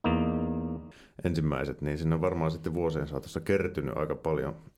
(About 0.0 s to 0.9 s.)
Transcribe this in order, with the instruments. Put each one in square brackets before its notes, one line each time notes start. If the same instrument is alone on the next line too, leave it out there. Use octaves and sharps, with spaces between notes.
[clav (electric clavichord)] E2 A#3 D#4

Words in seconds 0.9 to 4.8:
ensimmäiset, niin sinne on varmaan sitten vuosien saatossa kertynyt aika paljon